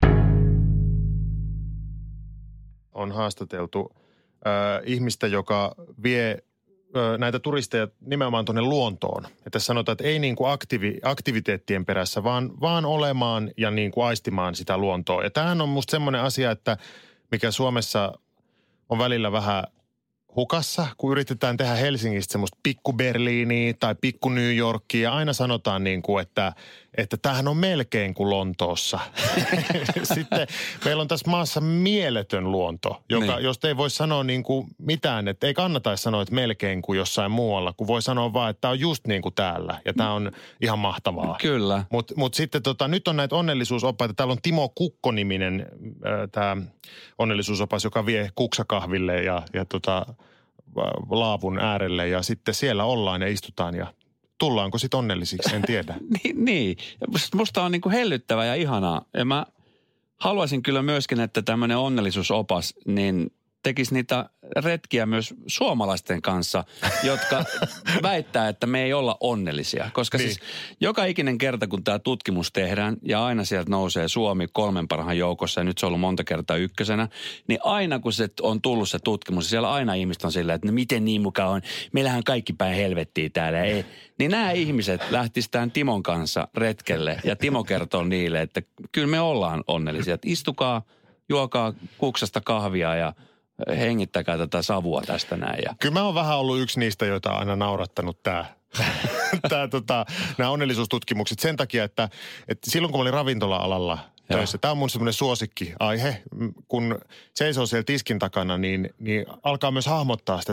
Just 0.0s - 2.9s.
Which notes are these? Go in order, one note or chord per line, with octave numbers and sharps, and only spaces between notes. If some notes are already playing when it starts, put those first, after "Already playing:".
G#1 F#2 C#3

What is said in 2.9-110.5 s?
on haastateltu äh, ihmistä, joka vie ö, näitä turisteja nimenomaan tuonne luontoon. Ja tässä sanotaan, että ei niin kuin aktivi, aktiviteettien perässä, vaan, vaan olemaan ja niin kuin aistimaan sitä luontoa. Ja tämähän on musta semmoinen asia, että mikä Suomessa on välillä vähän hukassa, kun yritetään tehdä Helsingistä semmoista pikku Berliiniä tai pikku New Yorkia. Ja aina sanotaan niin kuin, että, että tämähän on melkein kuin Lontoossa. Sitten meillä on tässä maassa mieletön luonto, joka, Niin. josta ei voi sanoa niin kuin mitään. Että ei kannataisi sanoa, että melkein kuin jossain muualla, kun voi sanoa vaan, että tämä on just niin kuin täällä. Ja tämä on ihan mahtavaa. Kyllä. Mutta mut sitten tota, nyt on näitä onnellisuusoppaita. Täällä on Timo Kukko-niminen tämä onnellisuusopas, joka vie kuksakahville ja, ja tota, laavun äärelle. Ja sitten siellä ollaan ja istutaan ja tullaanko sitten onnellisiksi, en tiedä. Niin, niin. Musta- on niin kuin hellyttävää ja ihanaa. Ja mä haluaisin kyllä myöskin, että tämmöinen onnellisuusopas, niin tekisi niitä retkiä myös suomalaisten kanssa, jotka väittää, että me ei olla onnellisia. Koska Niin. niin. siis joka ikinen kerta, kun tämä tutkimus tehdään ja aina sieltä nousee Suomi kolmen parhaan joukossa ja nyt se on ollut monta kertaa ykkösenä, niin aina kun se on tullut se tutkimus, siellä aina ihmiset on silleen, että no miten niin mukaan on, meillähän kaikki päin helvettiä täällä. Ei. Niin nämä ihmiset lähtisivät Timon kanssa retkelle ja Timo kertoo niille, että kyllä me ollaan onnellisia. Että istukaa, juokaa kuksasta kahvia ja hengittäkää tätä savua tästä näin. Ja Kyllä mä oon vähän ollut yksi niistä, joita on aina naurattanut tämä. Tää, tota, nämä onnellisuustutkimukset sen takia, että, että silloin kun mä olin ravintola-alalla töissä, tämä on mun semmoinen suosikkiaihe, kun seisoo siellä tiskin takana, niin, niin alkaa myös hahmottaa sitä